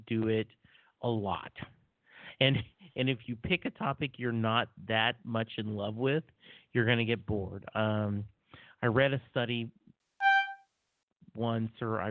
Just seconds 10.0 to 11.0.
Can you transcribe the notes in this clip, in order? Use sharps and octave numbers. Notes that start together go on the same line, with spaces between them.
G5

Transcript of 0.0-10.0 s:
do it a lot. And and if you pick a topic you're not that much in love with, you're going to get bored. Um, I read a study